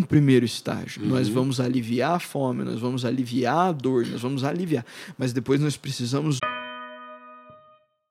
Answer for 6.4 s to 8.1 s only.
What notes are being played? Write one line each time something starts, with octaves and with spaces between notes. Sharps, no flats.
B3 D#5